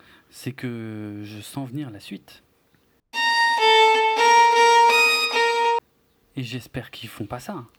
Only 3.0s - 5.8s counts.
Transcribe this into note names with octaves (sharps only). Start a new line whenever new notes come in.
A#5
A4
A#4
A#4
D#6
A#4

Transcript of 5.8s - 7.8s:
Et j'espère qu'ils font pas ça.